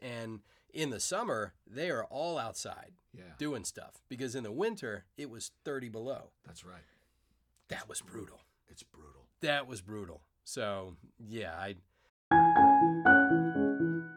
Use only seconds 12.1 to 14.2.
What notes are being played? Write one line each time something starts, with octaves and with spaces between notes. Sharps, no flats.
E3 G#5 G#6
A3 C#4 G#5 G#6
E3
A3 C#4 F#5 F#6
E3
G#3 C#4
E3